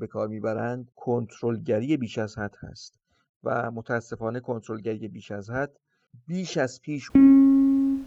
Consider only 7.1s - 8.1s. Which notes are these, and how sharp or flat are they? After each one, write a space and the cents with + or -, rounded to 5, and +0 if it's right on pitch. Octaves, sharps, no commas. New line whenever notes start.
C#4 -30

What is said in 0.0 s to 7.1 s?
به کار می‌برند کنترلگری بیش از حد هست و متاسفانه کنترلگری بیش از حد بیش از پیش